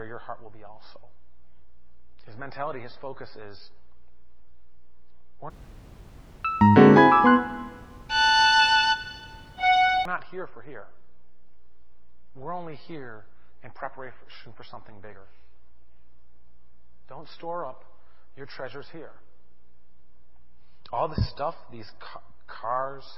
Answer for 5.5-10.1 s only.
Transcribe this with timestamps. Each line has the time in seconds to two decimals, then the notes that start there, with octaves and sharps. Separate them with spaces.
6.44 E6
6.61 G#2 A#5
6.76 D3 G#3 A#3 C4 F#4
6.96 C4 E4 G#4 G#5 B5 G#6
7.11 D6 E6
7.24 B3 C6 F#6
8.12 A5 F#6
9.62 F#5